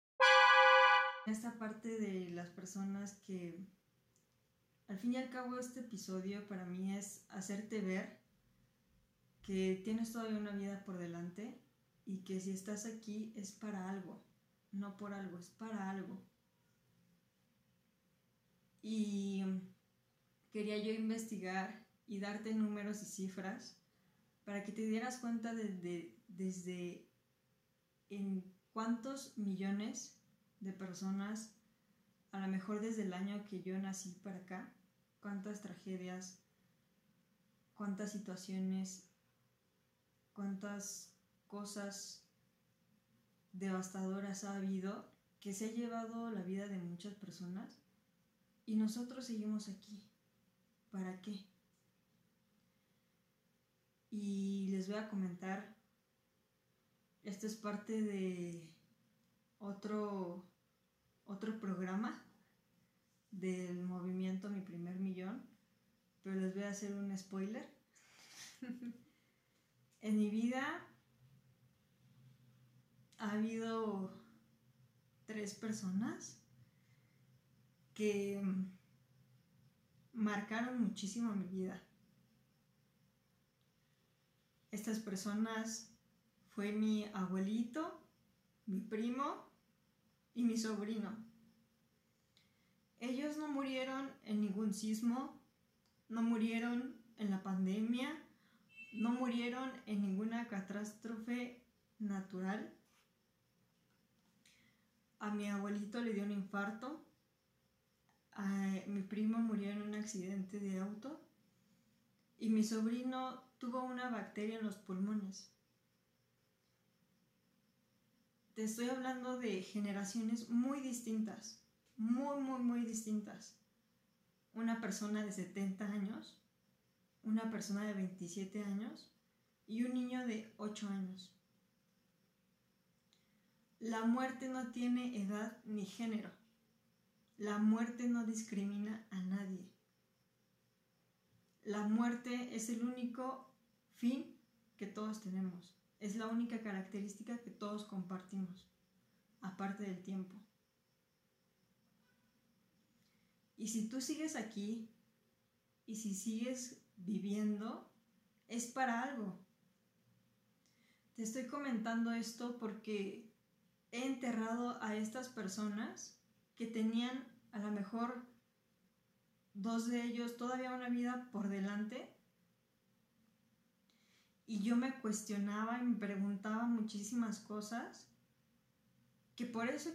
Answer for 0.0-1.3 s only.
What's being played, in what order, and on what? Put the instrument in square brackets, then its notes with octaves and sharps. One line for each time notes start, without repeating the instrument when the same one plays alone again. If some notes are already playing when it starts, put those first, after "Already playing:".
[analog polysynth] C5 G#5 B5 D6 F#6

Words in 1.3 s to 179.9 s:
esta parte de las personas que, al fin y al cabo, este episodio para mí es hacerte ver que tienes todavía una vida por delante y que si estás aquí es para algo, no por algo, es para algo. Y quería yo investigar y darte números y cifras para que te dieras cuenta de, desde en cuántos millones de personas, a lo mejor desde el año que yo nací para acá, cuántas tragedias, cuántas situaciones, cuántas cosas devastadoras ha habido que se ha llevado la vida de muchas personas y nosotros seguimos aquí. ¿Para qué? Y les voy a comentar, esto es parte de otro, otro programa del movimiento Mi Primer Millón, pero les voy a hacer un spoiler. en mi vida ha habido tres personas que marcaron muchísimo mi vida. Estas personas fue mi abuelito, mi primo y mi sobrino. Ellos no murieron en ningún sismo, no murieron en la pandemia, no murieron en ninguna catástrofe natural. A mi abuelito le dio un infarto, a mi primo murió en un accidente de auto y mi sobrino tuvo una bacteria en los pulmones. Te estoy hablando de generaciones muy distintas, muy, muy, muy distintas. Una persona de 70 años, una persona de 27 años y un niño de 8 años. La muerte no tiene edad ni género. La muerte no discrimina a nadie. La muerte es el único fin que todos tenemos. Es la única característica que todos compartimos, aparte del tiempo. Y si tú sigues aquí y si sigues viviendo, es para algo. Te estoy comentando esto porque he enterrado a estas personas que tenían a lo mejor dos de ellos todavía una vida por delante. Y yo me cuestionaba y me preguntaba muchísimas cosas que por eso